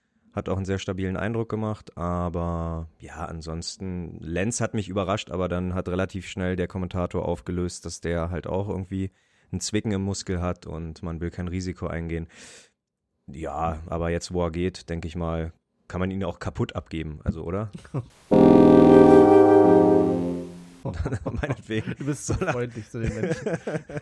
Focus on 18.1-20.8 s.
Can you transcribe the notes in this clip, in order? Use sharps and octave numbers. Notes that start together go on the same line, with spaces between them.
E1 G#2 G4
F2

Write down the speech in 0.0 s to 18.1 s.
Hat auch einen sehr stabilen Eindruck gemacht. Aber ja, ansonsten, Lenz hat mich überrascht, aber dann hat relativ schnell der Kommentator aufgelöst, dass der halt auch irgendwie einen Zwicken im Muskel hat und man will kein Risiko eingehen. Ja, aber jetzt, wo er geht, denke ich mal, kann man ihn auch kaputt abgeben, also oder?